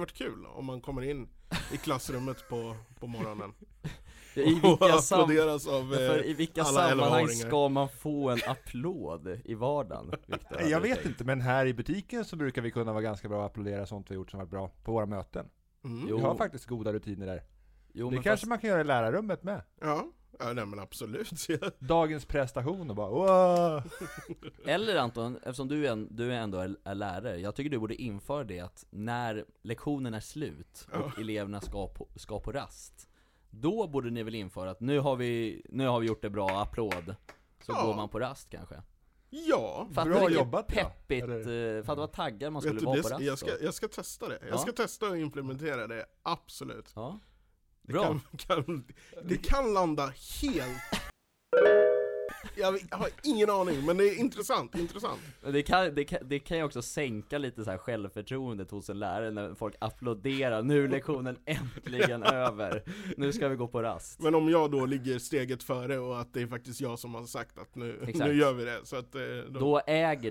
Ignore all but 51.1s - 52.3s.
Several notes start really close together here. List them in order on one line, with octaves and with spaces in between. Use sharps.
B4 C#5 G#4 D#5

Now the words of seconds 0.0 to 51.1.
varit kul om man kommer in i klassrummet på, på morgonen. I och vilka, sam- av eh, för i vilka alla sammanhang 11-åringar. ska man få en applåd i vardagen? Victor, Jag vet tänkt? inte, men här i butiken så brukar vi kunna vara ganska bra att applådera sånt vi har gjort som varit bra på våra möten. Mm. Vi har faktiskt goda rutiner där. Jo, det men kanske fast, man kan göra i lärarrummet med. Ja, ja nej, men absolut. Ja. Dagens prestation och bara wow. Eller Anton, eftersom du, är en, du är ändå är, är lärare, jag tycker du borde införa det att när lektionen är slut och eleverna ska på, ska på rast Då borde ni väl införa att nu har vi, nu har vi gjort det bra, applåd Så Ja. går man på rast kanske ja, Fatta Bra jobbat, ja. peppigt, Eller- eh, fatta vad taggad man skulle du, vara det, på rast jag, ska, jag ska testa det. Jag Ja. ska testa att implementera det, absolut. Ja, Det bra kan, kan, det kan landa helt...